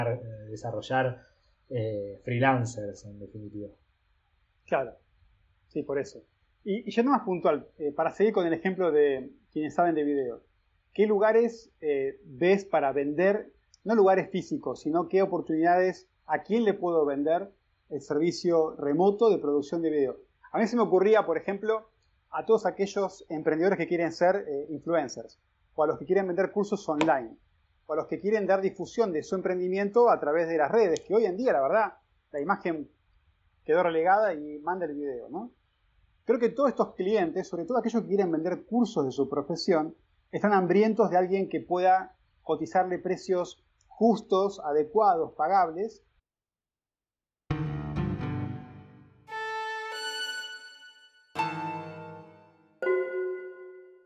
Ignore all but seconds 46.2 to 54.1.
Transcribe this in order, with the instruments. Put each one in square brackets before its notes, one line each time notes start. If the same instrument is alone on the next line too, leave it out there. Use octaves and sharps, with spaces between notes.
[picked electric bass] D3 D#3
D2
C2 G2 D3 F3
G2 B2 D3
[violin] A4
F#6
[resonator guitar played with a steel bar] G#2 D#3 E3 A5
[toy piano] F#4 C5